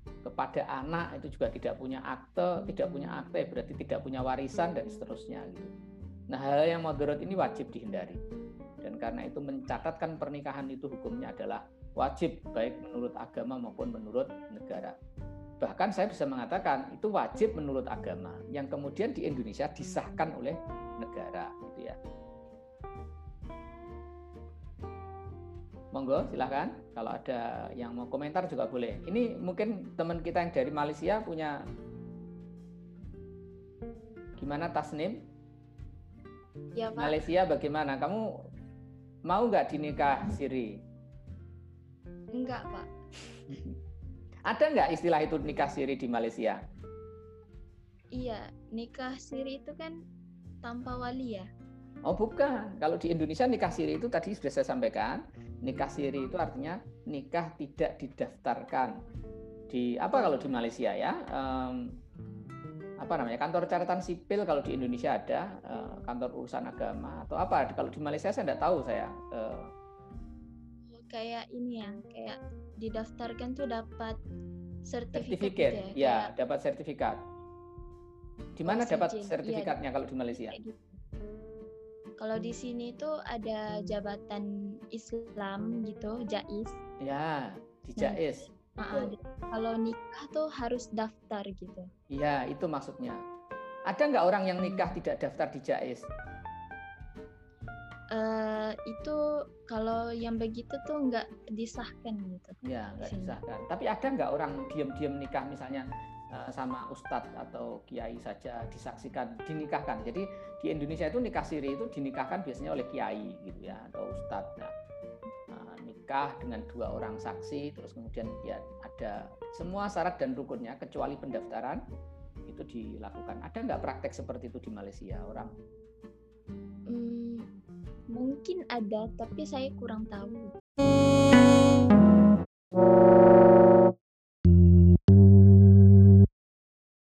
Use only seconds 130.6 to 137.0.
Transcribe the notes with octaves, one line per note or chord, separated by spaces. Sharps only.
G1 C#4
B3
F2 E3 F#3 G#3
A#2 F#3
F2
G2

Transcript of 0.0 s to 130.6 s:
kepada anak itu juga tidak punya akte, tidak punya akte berarti tidak punya warisan dan seterusnya gitu. Nah hal yang moderat ini wajib dihindari dan karena itu mencatatkan pernikahan itu hukumnya adalah wajib baik menurut agama maupun menurut negara. Bahkan saya bisa mengatakan itu wajib menurut agama yang kemudian di Indonesia disahkan oleh negara gitu ya. Monggo silahkan kalau ada yang mau komentar juga boleh. Ini mungkin teman kita yang dari Malaysia punya gimana Tasnim? Ya, Pak. Malaysia bagaimana? Kamu mau nggak dinikah siri? Enggak, Pak. Ada nggak istilah itu nikah siri di Malaysia? Iya, nikah siri itu kan tanpa wali ya. Oh bukan, kalau di Indonesia nikah siri itu tadi sudah saya sampaikan nikah siri itu artinya nikah tidak didaftarkan di apa kalau di Malaysia ya um, apa namanya kantor catatan sipil kalau di Indonesia ada uh, kantor urusan agama atau apa. Kalau di Malaysia saya tidak tahu saya uh, kayak ini ya kayak didaftarkan tuh dapat sertifikat, ya, ya dapat sertifikat. Di mana dapat iya, sertifikatnya ya, kalau di Malaysia? Gitu. Kalau di sini tuh ada jabatan Islam gitu, jais. Ya, di nah, jais. Nah, uh, kalau nikah tuh harus daftar gitu. Iya, itu maksudnya. Ada nggak orang yang nikah tidak daftar di jais? Uh, itu kalau yang begitu tuh nggak disahkan gitu. Ya, nggak disahkan. Tapi ada nggak orang diam-diam nikah misalnya sama ustadz atau kiai saja disaksikan, dinikahkan. Jadi di Indonesia itu nikah siri itu dinikahkan biasanya oleh kiai gitu ya atau ustadz. Nah, uh, nikah dengan dua orang saksi, terus kemudian ya ada semua syarat dan rukunnya kecuali pendaftaran itu dilakukan. Ada nggak praktek seperti itu di Malaysia orang? Hmm, mungkin ada, tapi saya kurang tahu.